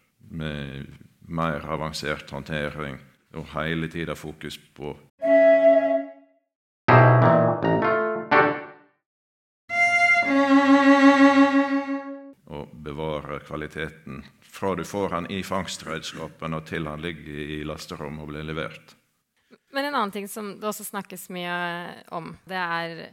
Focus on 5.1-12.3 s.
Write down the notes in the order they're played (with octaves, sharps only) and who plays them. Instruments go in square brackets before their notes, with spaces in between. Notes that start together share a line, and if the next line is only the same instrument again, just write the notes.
[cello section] C#4 [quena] E5
[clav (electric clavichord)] B1 B2 D#4 E4 G4 C5
A#2 D#3 E3
A1 A#5
A3 F4
D3 D4 F#4 G4 A4
[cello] F5
C#4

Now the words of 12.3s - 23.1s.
å bevare kvaliteten fra du får den i fangstredskapen og til den ligger i lasterommet og blir levert. Men en annen ting som det også snakkes mye om, det er